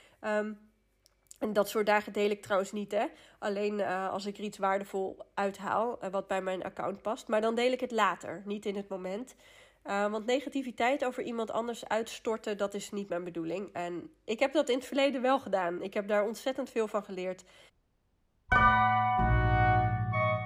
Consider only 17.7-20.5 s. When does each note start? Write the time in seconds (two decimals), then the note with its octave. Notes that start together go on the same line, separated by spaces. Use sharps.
18.52 A2 D5 F#5 B5
19.19 A#1 G#2 D#4 F#4
20.11 D#5 C#6